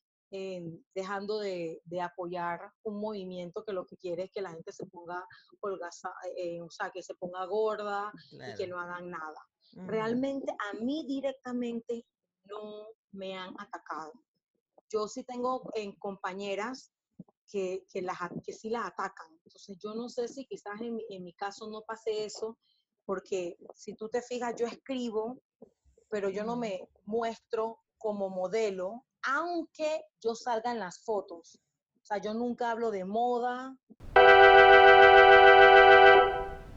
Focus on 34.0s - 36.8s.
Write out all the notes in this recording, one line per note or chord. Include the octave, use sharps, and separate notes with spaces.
G4 B4 E5 F#5 G5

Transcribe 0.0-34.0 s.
eh, dejando de, de apoyar un movimiento que lo que quiere es que la gente se ponga holgaza, eh, o sea, que se ponga gorda y que no hagan nada. Ujú. Realmente a mí directamente no me han atacado. Yo sí tengo en compañeras que, que, las, que sí las atacan. Entonces yo no sé si quizás en, en mi caso no pase eso, porque si tú te fijas, yo escribo, pero yo no Ujú. me muestro como modelo, aunque yo salga en las fotos. O sea, yo nunca hablo de moda,